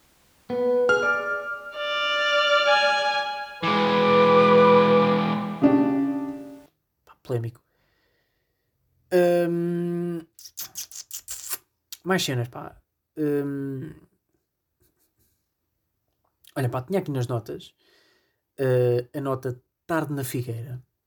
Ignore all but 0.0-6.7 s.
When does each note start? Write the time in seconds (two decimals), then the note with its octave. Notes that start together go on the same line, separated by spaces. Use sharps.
0.50 B3
0.89 G#4 F6
1.03 D5
1.77 D5 F6
2.68 G#5
3.63 E3 G#3 B4 D6
5.62 C#3 D4 G4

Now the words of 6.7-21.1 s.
Pá, polémico. Hum, mais cenas, pá. Hum, olha, pá, tinha aqui nas notas uh, a nota tarde na Figueira,